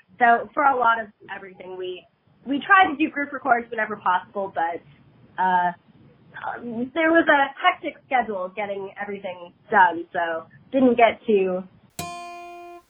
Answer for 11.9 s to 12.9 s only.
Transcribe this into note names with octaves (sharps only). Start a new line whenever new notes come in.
F4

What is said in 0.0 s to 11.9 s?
So for a lot of everything, we we tried to do group records whenever possible, but uh, um, there was a hectic schedule getting everything done, so didn't get to